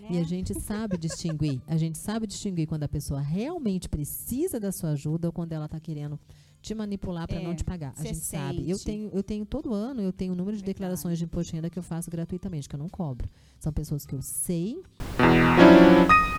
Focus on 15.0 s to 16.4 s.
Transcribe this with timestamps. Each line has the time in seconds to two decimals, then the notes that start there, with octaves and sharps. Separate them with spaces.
15.19 E2 B2
15.57 F3 F#3 C#4 D4 E4
16.09 D#6 A#6 D#7